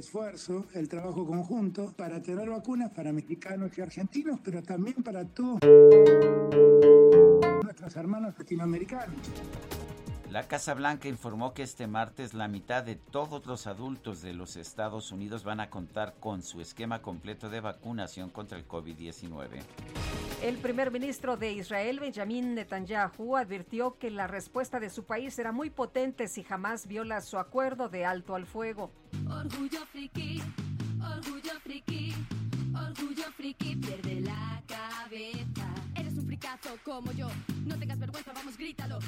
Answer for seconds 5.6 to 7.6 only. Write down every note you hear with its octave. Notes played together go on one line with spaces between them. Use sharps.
D3
G#3
D#4
G#3
D3
D3
F2
F4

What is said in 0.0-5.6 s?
esfuerzo, el trabajo conjunto para tener vacunas para mexicanos y argentinos, pero también para todos